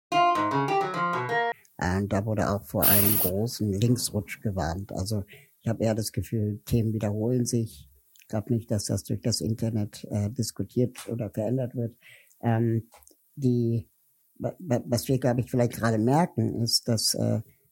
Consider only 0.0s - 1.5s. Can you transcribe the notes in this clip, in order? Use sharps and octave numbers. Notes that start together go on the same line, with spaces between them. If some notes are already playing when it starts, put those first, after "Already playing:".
F4
G#2
C#3
G4
F#3
F3
B2
A#3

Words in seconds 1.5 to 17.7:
Und da wurde auch vor einem großen Linksrutsch gewarnt. Also ich habe eher das Gefühl, Themen wiederholen sich. Ich glaube nicht, dass das durch das Internet äh, diskutiert oder verändert wird. Ähm, die, was wir, glaube ich, vielleicht gerade merken, ist, dass äh,